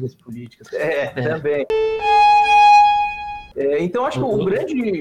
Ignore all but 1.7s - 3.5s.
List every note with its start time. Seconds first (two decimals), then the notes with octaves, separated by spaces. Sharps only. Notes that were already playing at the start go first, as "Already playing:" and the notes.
Already playing: A4
2.01 G#5
2.43 G#5